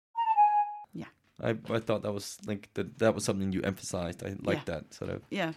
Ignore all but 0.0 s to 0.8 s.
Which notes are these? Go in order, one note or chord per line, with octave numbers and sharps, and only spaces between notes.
A#5
A5
G#5